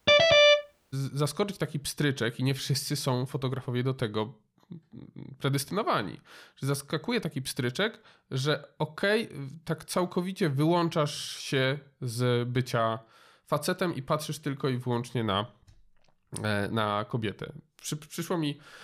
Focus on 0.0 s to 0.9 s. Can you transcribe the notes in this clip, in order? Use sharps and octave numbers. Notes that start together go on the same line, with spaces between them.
D5
E5
D5